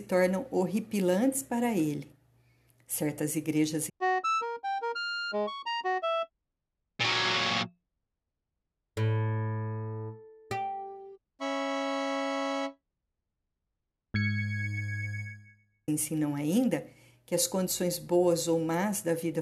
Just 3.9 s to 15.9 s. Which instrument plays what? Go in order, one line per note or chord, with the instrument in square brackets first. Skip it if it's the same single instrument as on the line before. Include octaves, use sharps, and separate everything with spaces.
[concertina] F#4
E6
A#4
G5
A#4
F6
G#3
C#6
A#5
F#4
E5
[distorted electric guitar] A#2 F#3
[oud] A2
G4
[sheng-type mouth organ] C#4 E5 B5 C#6
[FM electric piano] G#2 G#6 C#7